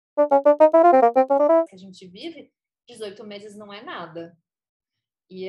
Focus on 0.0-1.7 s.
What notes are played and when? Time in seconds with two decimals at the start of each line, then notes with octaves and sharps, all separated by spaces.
0.18 D4
0.32 C#4
0.46 D4
0.60 D#4
0.74 E4
0.84 F4
0.92 C4
1.02 A#3
1.16 C4
1.30 C#4
1.39 D4
1.49 E4